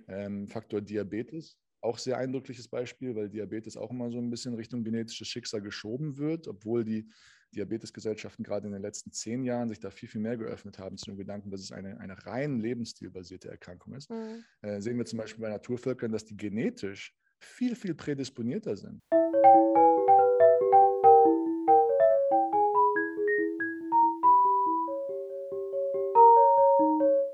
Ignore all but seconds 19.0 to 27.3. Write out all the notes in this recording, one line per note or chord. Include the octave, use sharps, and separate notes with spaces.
E4 E5
C#5
G5
E4
B4 G#5
G4
G5
B4
B4 E5
G4
G5
G4
A#4 G5
E4
E4
A#4 G5
C#5
E5
C#5
E4 G5
G#4 G#5
G#4 B5
E4 G#6
G#4
A#6
E4
E4 G#6
E4
A#5
E4
G4 B5
G4
E4
C#5
G4
C#5
G4
C#5
G4
A#4 A#5
C#5
C#5
D#4
C#5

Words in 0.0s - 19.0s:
Ähm, Faktor Diabetes, auch sehr eindrückliches Beispiel, weil Diabetes auch immer so ein bisschen Richtung genetisches Schicksal geschoben wird, obwohl die Diabetesgesellschaften gerade in den letzten zehn Jahren sich da viel, viel mehr geöffnet haben zu dem Gedanken, dass es eine, eine rein lebensstilbasierte Erkrankung ist. Mhm. Äh, sehen wir zum Beispiel bei Naturvölkern, dass die genetisch viel, viel prädisponierter sind.